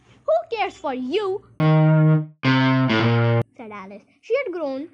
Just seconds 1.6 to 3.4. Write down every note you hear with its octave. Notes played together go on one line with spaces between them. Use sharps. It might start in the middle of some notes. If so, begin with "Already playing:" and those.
Already playing: D#3
C3
A2
A#2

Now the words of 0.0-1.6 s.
Who cares for you?